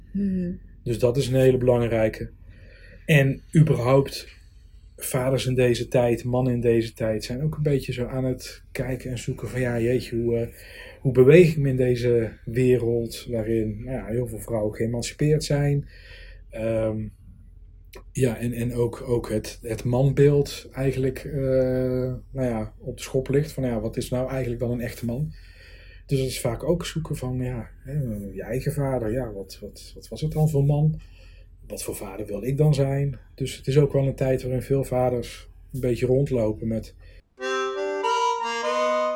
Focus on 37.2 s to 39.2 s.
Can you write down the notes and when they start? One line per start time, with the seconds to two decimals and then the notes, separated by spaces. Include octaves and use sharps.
37.40 C4 G4
37.76 D4 G4
38.03 A#4 B5
38.41 A#3 A#5
38.64 B3 D#5 C6